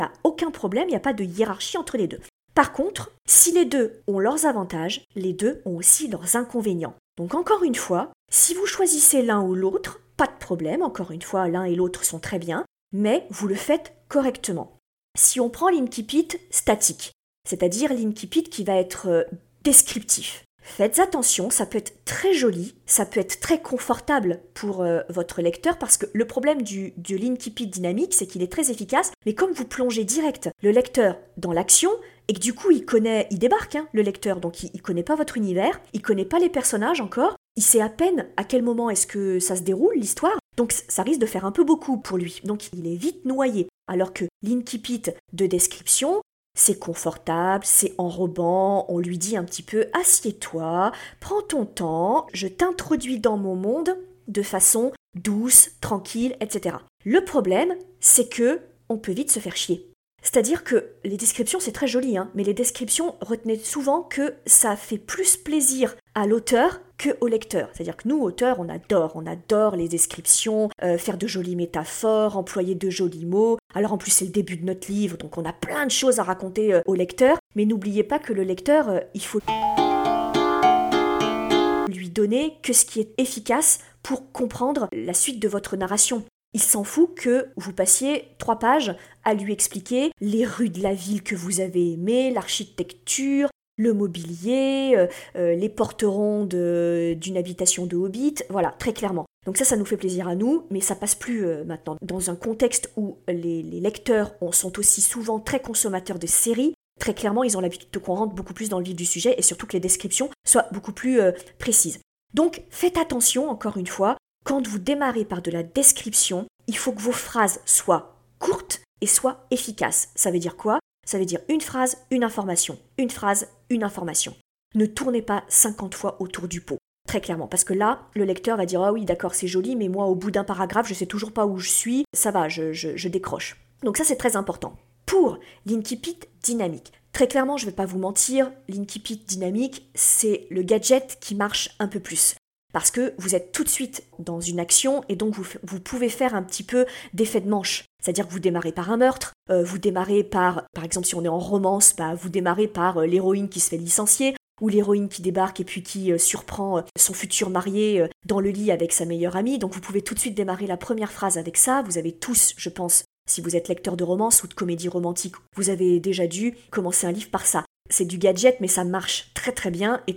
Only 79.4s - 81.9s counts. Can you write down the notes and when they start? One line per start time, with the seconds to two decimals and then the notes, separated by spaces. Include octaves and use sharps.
79.48 A3 A5
79.62 G#5
79.77 D4 F4 G#4 G5
79.91 G5
80.05 A3 F5
80.34 D4 F4 G#4
80.63 A3 F#5
80.92 D4 F4 G#4
81.20 A3
81.50 D4 F4 G#4